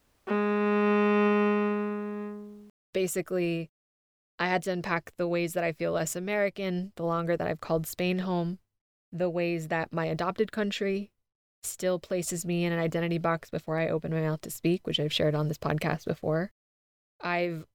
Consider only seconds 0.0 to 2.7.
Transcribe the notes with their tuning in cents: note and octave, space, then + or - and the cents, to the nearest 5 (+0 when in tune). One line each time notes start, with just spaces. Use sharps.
G#3 -5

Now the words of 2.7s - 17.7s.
basically, I had to unpack the ways that I feel less American, the longer that I've called Spain home, the ways that my adopted country still places me in an identity box before I open my mouth to speak, which I've shared on this podcast before. I've